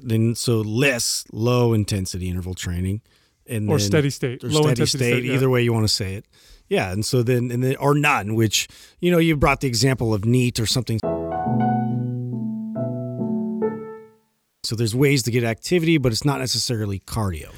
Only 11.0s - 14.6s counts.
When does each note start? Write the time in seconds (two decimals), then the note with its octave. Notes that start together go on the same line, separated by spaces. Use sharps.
11.03 E2 E5
11.32 F#5
11.46 B2 A3
11.60 F#5
11.90 B2
12.32 A3
12.75 B2 E5
13.18 F#3 A3
13.62 A4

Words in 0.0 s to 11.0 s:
Then so less low intensity interval training, and Or then- steady state. or Low steady intensity state. state, yeah. Either way you want to say it. Yeah, and so then and then or none, which you know you brought the example of NEAT or something.